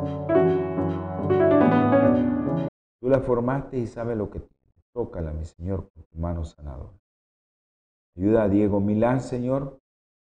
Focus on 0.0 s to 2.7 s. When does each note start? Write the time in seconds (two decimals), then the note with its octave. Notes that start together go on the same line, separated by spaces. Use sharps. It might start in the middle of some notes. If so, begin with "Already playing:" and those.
Already playing: F#2 D3
0.29 E4
0.35 F#2 E3 F#4
0.77 F#2 E3
1.19 G2 D3
1.30 F#4
1.40 E4
1.51 D4
1.61 A2 E3 B3
1.71 B3
1.82 B3
1.92 C#4
2.03 E2 B2 D4
2.46 C#3 E3